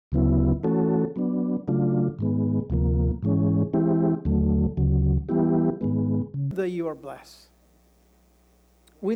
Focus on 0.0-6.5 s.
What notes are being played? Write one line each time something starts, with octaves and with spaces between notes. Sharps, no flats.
D2 C#3 F#3 B3 E4
E3 A3 C#4 F#4 A4
F#3 B3 D4
C#3 F#3 A3 D4 F4
G#2 D#3 G#3 B3
D2 C3 F3 A#3
G#2 E3 G#3 C#4
E3 G#3 C4 E4 G4
D#2 D3 F#3 A3
D2 C#3 F#3
E3 G3 B3 E4 G4
G#2 D#3 G#3 B3
C#3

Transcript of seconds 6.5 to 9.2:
that you are blessed. We